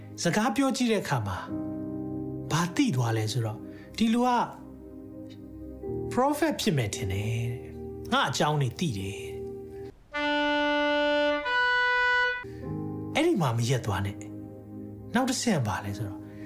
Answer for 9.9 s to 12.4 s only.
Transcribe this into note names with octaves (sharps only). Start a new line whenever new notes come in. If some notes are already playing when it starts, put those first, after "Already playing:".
D4
B4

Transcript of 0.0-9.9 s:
စကားပြောကြည့်တဲ့အခါမှာဘာတိသွားလဲဆိုတော့ဒီလူက prophet ဖြစ်မယ်ထင်တယ် ငါအကြောင်းနေသိတယ်